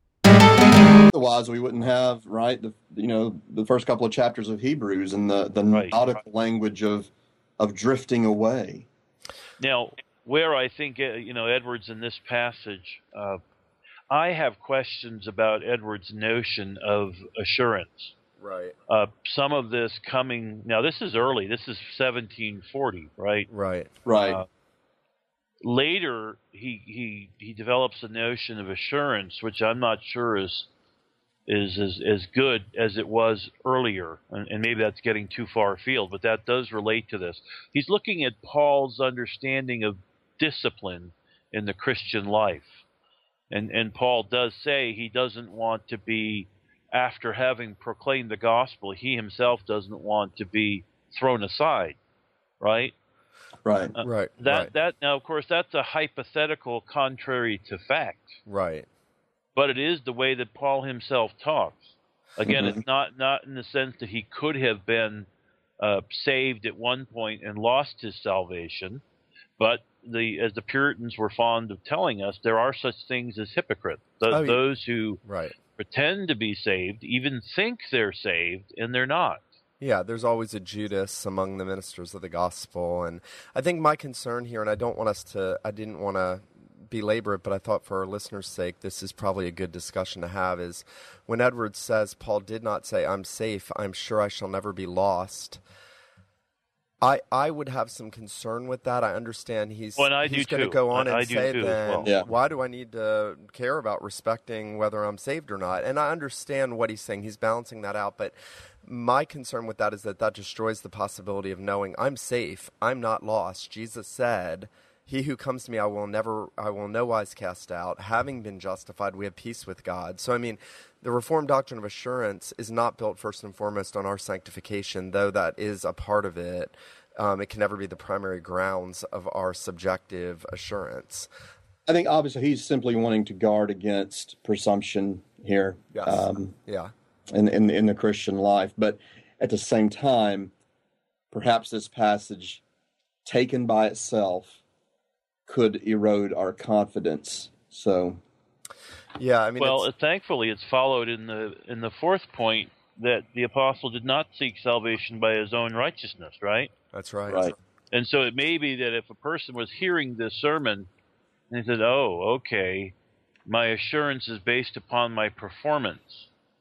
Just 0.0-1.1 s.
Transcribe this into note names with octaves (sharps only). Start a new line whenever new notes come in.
A2 G3 G#3
A4
G#3 B3
D#3 G3 G#3